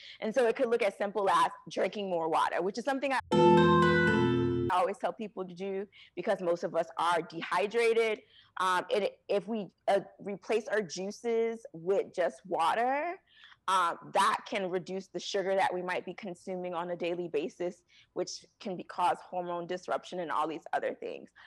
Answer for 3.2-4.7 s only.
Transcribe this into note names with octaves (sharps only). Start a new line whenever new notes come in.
E3 G#3 B3 F4 A4 B4
C5
B4
B2 A3 C4 F4 A4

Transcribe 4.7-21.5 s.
always tell people to do because most of us are dehydrated. Um, it, if we uh, replace our juices with just water um, that can reduce the sugar that we might be consuming on a daily basis, which can be, cause hormone disruption and all these other things.